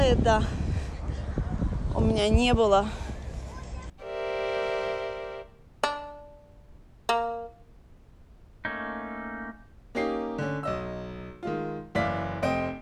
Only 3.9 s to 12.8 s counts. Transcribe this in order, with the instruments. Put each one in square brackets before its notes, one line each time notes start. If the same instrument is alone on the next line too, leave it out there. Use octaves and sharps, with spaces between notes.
[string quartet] G4 A#4 C5 D5 E5
[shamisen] D4
A#3
[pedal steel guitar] A3 A#3 C#4 D#4
[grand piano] A#3 C#4 D#4 G4 C7
D3 C#4
B1 D#5 E6
D#3 G#3 F4
F#1 E3 D5 F5 B6
F1 C4 D#5 G5 D7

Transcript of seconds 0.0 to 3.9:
это, у меня не было